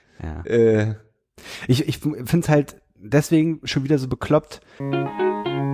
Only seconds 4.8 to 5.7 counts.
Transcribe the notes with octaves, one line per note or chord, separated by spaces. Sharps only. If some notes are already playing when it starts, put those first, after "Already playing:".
Already playing: C#3
F4
G#3 D#4 G#4
F#4
C#3 F4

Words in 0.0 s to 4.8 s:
Ja. äh, Ich, ich finde es halt deswegen schon wieder so bekloppt,